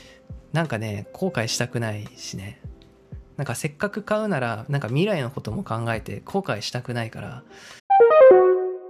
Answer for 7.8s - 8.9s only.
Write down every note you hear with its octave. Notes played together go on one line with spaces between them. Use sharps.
G5
A#4
D#5
C5
F#4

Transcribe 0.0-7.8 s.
なんかね後悔したくないしね。なんかせっかく買うならなんか未来のことも考えて後悔したくないから